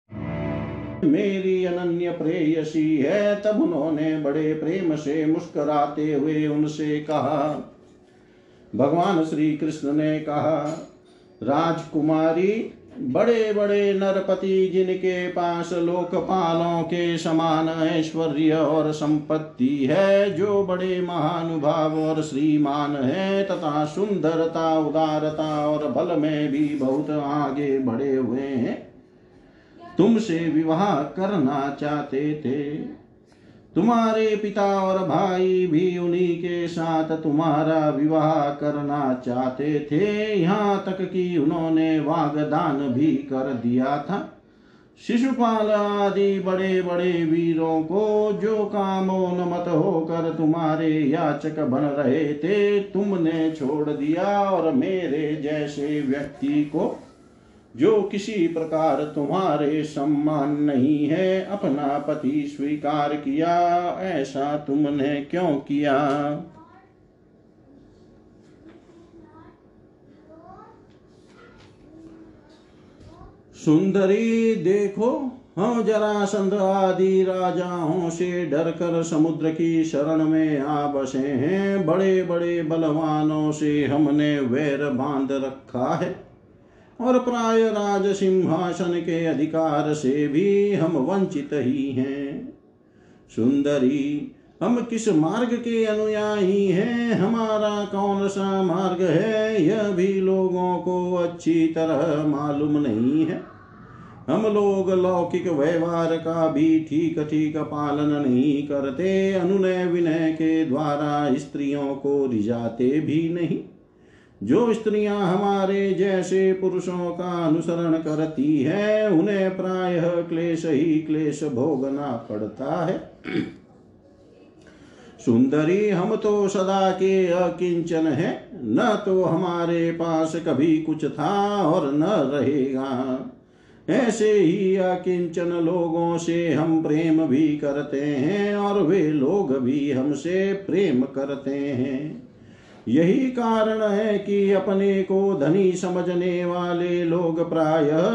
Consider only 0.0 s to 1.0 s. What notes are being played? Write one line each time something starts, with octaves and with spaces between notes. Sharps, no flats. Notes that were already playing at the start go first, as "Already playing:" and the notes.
D2 G#2 B2 E3 E4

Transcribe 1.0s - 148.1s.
मेरी अनन्य प्रेयसी है। तब उन्होंने बड़े प्रेम से मुस्कुराते हुए उनसे कहा, भगवान श्री कृष्ण ने कहा, राजकुमारी बड़े बड़े नरपति जिनके पास लोकपालों के समान ऐश्वर्य और संपत्ति है, जो बड़े महानुभाव और श्रीमान है, तथा सुंदरता, उदारता और बल में भी बहुत आगे बढ़े हुए हैं। तुमसे विवाह करना चाहते थे। तुम्हारे पिता और भाई भी उन्हीं के साथ तुम्हारा विवाह करना चाहते थे। यहाँ तक कि उन्होंने वागदान भी कर दिया था। शिशुपाल आदि बड़े बड़े वीरों को जो कामोन्मत होकर तुम्हारे याचक बन रहे थे, तुमने छोड़ दिया और मेरे जैसे व्यक्ति को जो किसी प्रकार तुम्हारे सम्मान नहीं है, अपना पति स्वीकार किया, ऐसा तुमने क्यों किया? सुंदरी देखो हम जरासंध आदि राजाओं से डरकर समुद्र की शरण में आ बसे हैं। बड़े बड़े बलवानों से हमने वैर बाँध रखा है। और प्राय राज सिंहासन के अधिकार से भी हम वंचित ही हैं। सुंदरी, हम किस मार्ग के अनुयायी हैं? हमारा कौन सा मार्ग है? यह भी लोगों को अच्छी तरह मालूम नहीं है। हम लोग लौकिक व्यवहार का भी ठीक ठीक पालन नहीं करते अनुनय विनय के द्वारा स्त्रियों को रिझाते भी नहीं। जो स्त्रियाँ हमारे जैसे पुरुषों का अनुसरण करती है, उन्हें प्रायः क्लेश ही क्लेश भोगना पड़ता है। सुंदरी हम तो सदा के अकिंचन है, न तो हमारे पास कभी कुछ था और न रहेगा। ऐसे ही अकिंचन लोगों से हम प्रेम भी करते हैं और वे लोग भी हमसे प्रेम करते हैं। यही कारण है कि अपने को धनी समझने वाले लोग प्राय